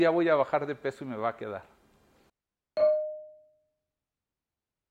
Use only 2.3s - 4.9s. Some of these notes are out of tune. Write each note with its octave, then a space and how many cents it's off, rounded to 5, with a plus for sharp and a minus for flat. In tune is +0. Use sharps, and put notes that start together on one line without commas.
D#5 -25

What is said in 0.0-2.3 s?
día voy a bajar de peso y me va a quedar.